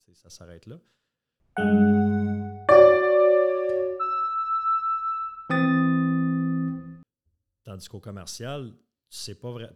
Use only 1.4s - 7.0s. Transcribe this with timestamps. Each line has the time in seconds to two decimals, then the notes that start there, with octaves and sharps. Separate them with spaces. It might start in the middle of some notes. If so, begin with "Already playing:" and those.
1.57 G2 G#3 F#5
2.69 F#4 C#5 D5
3.99 E6
5.50 E3 C4 D#6 A6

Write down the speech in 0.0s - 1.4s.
ça s'arrête là.